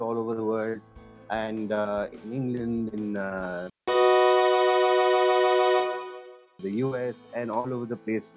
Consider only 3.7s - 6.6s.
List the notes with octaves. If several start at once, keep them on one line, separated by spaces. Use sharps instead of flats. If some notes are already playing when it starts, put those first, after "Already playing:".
F#4 B4 D#5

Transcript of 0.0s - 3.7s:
all over the world, and uh, in England, in uh,